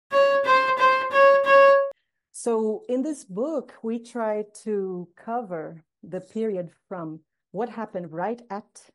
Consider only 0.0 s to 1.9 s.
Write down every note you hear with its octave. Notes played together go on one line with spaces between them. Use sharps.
C#5
C5
C5
C#5
C#5